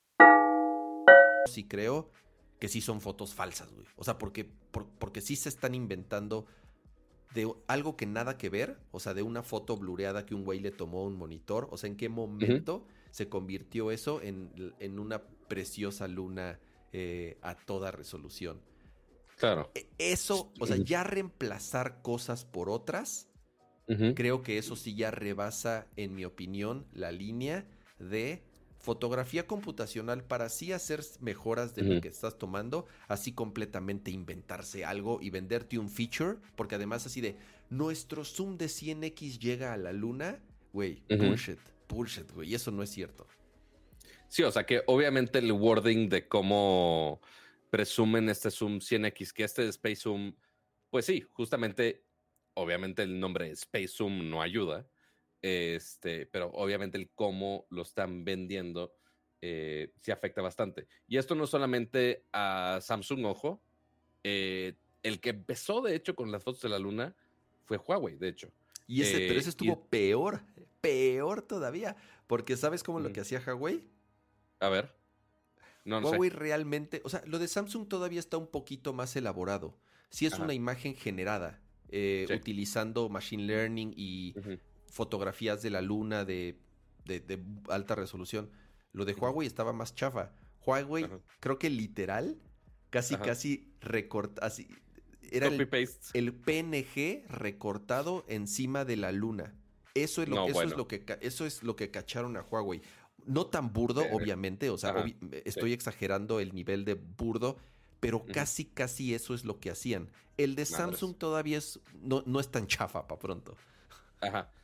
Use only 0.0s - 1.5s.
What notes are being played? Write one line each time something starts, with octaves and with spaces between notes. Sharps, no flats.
D#4 G#4 B4 F5 G#5
C#5 F5